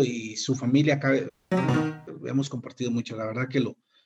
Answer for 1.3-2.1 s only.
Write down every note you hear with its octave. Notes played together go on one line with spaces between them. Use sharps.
F#3
C3
D#3
B2
D#3